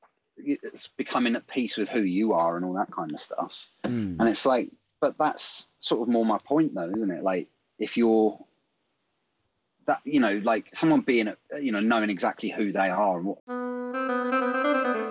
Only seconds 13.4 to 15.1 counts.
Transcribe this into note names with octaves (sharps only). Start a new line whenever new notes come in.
B3
C4
B3
B3
C4
B3
C4
D4
C4
B3
A3